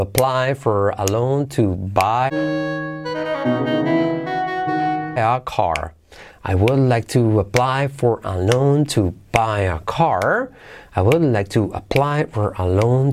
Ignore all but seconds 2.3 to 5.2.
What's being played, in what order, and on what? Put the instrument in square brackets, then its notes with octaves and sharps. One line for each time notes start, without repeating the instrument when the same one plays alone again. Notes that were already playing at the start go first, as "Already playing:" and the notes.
Already playing: [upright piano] D#3 [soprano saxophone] C#5
[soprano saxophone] B4
D#4
D#4
C#4
[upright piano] B2 [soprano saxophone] D#4
[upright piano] C#3
[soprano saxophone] D#4
[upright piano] D#3
[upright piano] E3 [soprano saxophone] E4
[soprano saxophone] F#4
F#4
[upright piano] D#3 [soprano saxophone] F#4